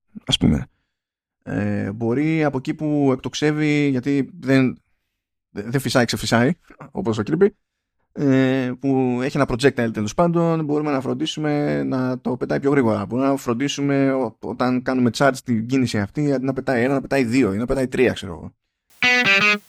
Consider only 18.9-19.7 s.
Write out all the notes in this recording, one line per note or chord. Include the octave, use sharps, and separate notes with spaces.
B3
G3
G#3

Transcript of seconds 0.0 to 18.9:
ας πούμε. Ε, μπορεί από εκεί που εκτοξεύει γιατί δεν, δεν φυσάει ξεφυσάει όπως ο Kirby ε, που έχει ένα projectile τέλος πάντων μπορούμε να φροντίσουμε να το πετάει πιο γρήγορα μπορούμε να φροντίσουμε όταν κάνουμε charge την κίνηση αυτή αντί να πετάει ένα να πετάει δύο ή να πετάει τρία ξέρω εγώ